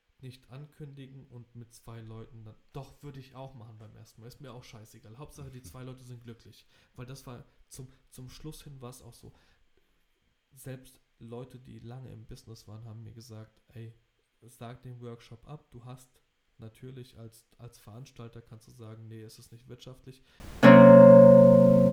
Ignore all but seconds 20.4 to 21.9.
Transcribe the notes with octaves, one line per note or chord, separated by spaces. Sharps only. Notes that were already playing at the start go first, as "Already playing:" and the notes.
C3 F#3 A#3 C4 C#4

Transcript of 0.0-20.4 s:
nicht ankündigen und mit zwei Leuten dann. Doch, würde ich auch machen beim ersten Mal. Ist mir auch scheißegal. Hauptsache, die zwei Leute sind glücklich. Weil das war zum, zum Schluss hin war es auch so. Selbst Leute, die lange im Business waren, haben mir gesagt, ey, sag den Workshop ab, du hast natürlich als, als Veranstalter kannst du sagen, nee, es ist nicht wirtschaftlich.